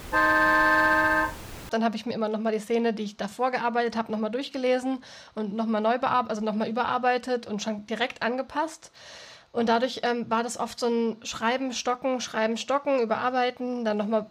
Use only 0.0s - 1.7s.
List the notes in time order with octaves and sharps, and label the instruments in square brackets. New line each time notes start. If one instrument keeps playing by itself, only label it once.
[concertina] D#4 C5 A5